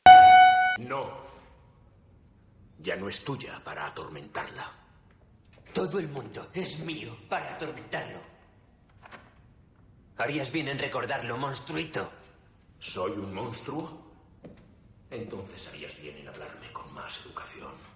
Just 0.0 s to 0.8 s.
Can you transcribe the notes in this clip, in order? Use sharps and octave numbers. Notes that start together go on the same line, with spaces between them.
F#5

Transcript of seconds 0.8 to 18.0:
No. Ya no es tuya para atormentarla. Todo el mundo es mío para atormentarlo. Harías bien en recordarlo, monstruito. ¿Soy un monstruo? Entonces harías bien en hablarme con más educación.